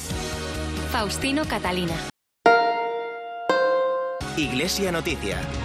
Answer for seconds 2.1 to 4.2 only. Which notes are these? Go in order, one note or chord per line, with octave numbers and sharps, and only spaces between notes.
A#4 F5
C5